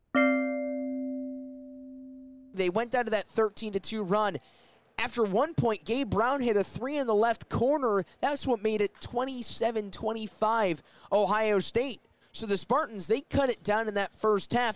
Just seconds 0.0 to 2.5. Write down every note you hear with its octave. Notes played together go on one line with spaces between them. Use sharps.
C4 D5 C7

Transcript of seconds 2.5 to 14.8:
They went down to that 13 to 2 run. After one point, Gabe Brown hit a three in the left corner. That's what made it 27 25 Ohio State. So the Spartans, they cut it down in that first half.